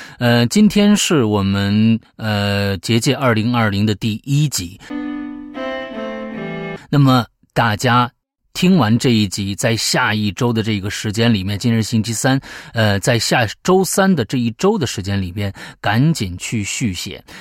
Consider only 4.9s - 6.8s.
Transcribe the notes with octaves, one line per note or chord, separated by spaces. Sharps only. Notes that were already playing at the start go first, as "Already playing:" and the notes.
Already playing: B3 D4
C4 E4
A3 C4
E3 G3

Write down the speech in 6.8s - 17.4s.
那么大家听完这一集，在下一周的这个时间里面，今日星期三，呃，在下周三的这一周的时间里面，赶紧去续写。